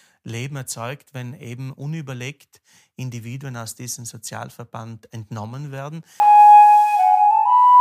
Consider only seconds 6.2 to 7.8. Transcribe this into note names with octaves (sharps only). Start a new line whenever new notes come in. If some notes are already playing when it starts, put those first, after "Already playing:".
Already playing: G#5
F#5
G#5
A5
B5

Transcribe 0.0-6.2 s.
leben, erzeugt, wenn eben unüberlegt Individuen aus diesem Sozialverband entnommen werden,